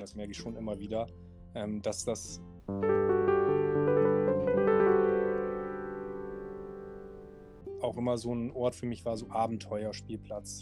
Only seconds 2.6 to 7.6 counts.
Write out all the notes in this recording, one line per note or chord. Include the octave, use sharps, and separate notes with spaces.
G2
A4
G4
G2
F#4
G3
G4
D3 A4
D3
B4
A4
G2 B4
F#2 C5
B4
G3 G4
A4
G3 G4
F#4